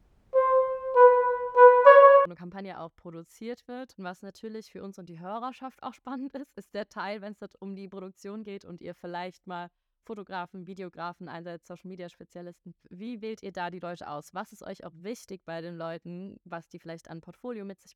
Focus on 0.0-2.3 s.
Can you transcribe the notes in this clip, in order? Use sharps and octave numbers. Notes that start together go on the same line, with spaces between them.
C5
B4
B4
C#5